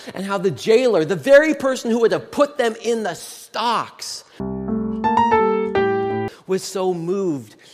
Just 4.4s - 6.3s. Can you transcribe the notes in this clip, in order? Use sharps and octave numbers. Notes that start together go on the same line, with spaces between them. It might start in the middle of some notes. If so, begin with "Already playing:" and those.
Already playing: C2
A3
A#3 A5
A#5
A4 A5
G3
A2 G4 G5
A2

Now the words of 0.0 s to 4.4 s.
And how the jailer the very person who would have put them in the stocks